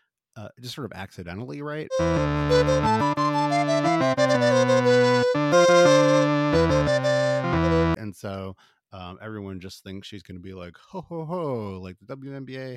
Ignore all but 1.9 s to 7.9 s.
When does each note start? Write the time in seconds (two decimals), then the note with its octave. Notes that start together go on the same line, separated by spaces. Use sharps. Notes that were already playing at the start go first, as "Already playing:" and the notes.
Already playing: C5
1.99 E2 E3
2.16 D2 D3
2.50 B4
2.67 C5
2.83 A2 A3 A5
3.00 D3 D4 B5
3.17 D3 D4 C6
3.34 A5
3.50 F5
3.67 E5
3.83 E3 E4 F5
4.00 C3 C4 E5
4.17 C3 C4 D5
4.29 D5
4.34 B2 B3
4.40 D5
4.52 C5
4.68 C5
4.85 B4
5.34 D3 D4
5.52 F3 F4 C5
5.68 F3 F4
5.85 D3 D4
6.52 E2 E3 B4
6.69 D2 D3 C5
6.86 C3 D5
7.03 D5
7.44 F3
7.53 E2 E3
7.63 C5
7.70 B4